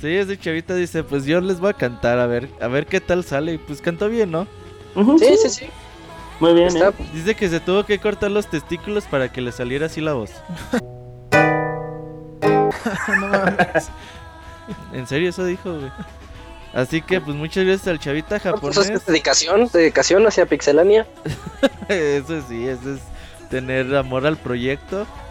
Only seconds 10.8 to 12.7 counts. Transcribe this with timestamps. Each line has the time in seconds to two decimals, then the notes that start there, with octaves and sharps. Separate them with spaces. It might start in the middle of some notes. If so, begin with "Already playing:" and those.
Already playing: B2
11.32 D#3 B3 B4 D5
12.42 D#3 G#3 C4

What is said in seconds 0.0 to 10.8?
Sí, es de Chavita, dice, pues yo les voy a cantar, a ver, a ver qué tal sale. Y pues cantó bien, ¿no? sí, sí, sí, Muy bien, ¿eh? Dice que se tuvo que cortar los testículos para que le saliera así la voz.